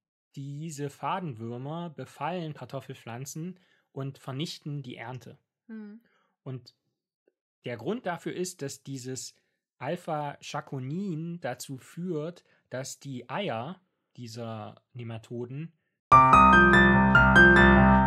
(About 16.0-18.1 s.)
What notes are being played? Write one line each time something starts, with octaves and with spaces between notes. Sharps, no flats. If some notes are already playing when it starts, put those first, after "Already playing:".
C3 D6
C2 D#6
F3 G6
C2 A6
C3
C2 F6
F3 G6
C2 A6
C3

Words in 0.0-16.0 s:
diese Fadenwürmer befallen Kartoffelpflanzen und vernichten die Ernte. Hm. Und der Grund dafür ist, dass dieses Alpha-Chaconin dazu führt, dass die Eier dieser Nematoden